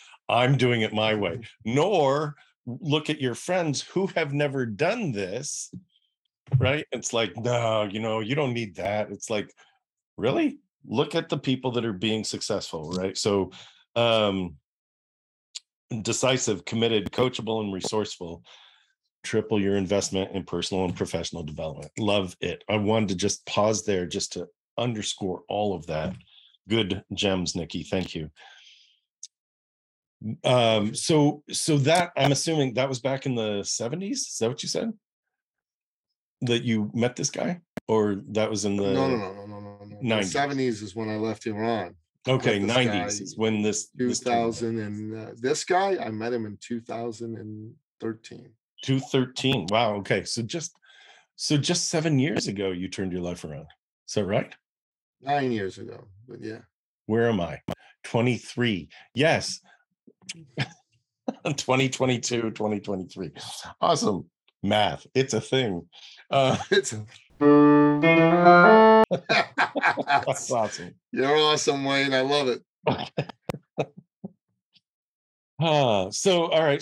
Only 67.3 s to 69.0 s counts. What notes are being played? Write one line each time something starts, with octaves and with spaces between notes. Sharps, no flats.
D3
E3
E3
F3
F3
A3